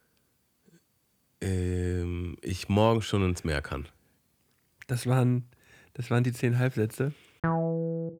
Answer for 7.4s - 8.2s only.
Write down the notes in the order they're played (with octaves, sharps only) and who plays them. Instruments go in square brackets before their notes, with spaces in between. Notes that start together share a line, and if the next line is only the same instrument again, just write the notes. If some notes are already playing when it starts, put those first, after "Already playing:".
[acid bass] E3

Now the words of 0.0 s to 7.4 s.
Ähm, ich morgen schon ins Meer kann. Das waren, das waren die zehn Halbsätze.